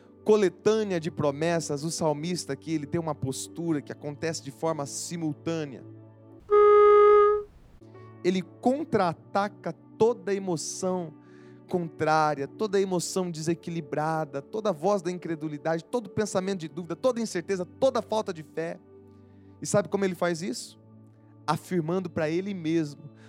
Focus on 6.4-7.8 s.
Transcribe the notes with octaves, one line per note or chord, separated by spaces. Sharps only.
G#4